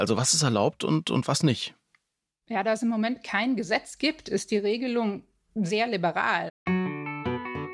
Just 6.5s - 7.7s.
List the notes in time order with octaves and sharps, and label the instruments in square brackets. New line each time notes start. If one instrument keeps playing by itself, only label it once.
[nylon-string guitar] F#3 [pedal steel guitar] F#4
[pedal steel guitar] D3
A4
[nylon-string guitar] B2 [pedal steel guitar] B3
[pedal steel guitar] F#4
[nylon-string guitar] D3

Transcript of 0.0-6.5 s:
Also was ist erlaubt und, und was nicht? Ja, da es im Moment kein Gesetz gibt, ist die Regelung sehr liberal.